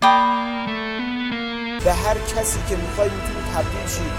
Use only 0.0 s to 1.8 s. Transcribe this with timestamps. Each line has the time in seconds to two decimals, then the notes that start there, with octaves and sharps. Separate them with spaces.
0.02 A#3 D5 G5 B5 D#6
0.67 A3
0.99 B3
1.32 A#3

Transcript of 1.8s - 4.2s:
به هر کسی که می‌خوای می‌تونی تبدیل شی.